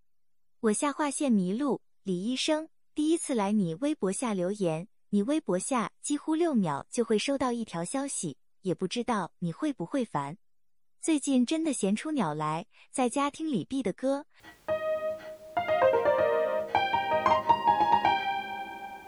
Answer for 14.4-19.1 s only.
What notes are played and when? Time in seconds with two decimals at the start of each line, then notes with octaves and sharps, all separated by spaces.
14.68 D#5
15.57 F5
15.68 D#5
15.82 C5
15.93 A#4
16.05 D5
16.18 D#5
16.75 G5
16.93 A#5
17.11 D#5
17.26 C6
17.31 A#5
17.49 A#5
17.67 G#5
17.80 G#5
17.92 A#5
18.05 G5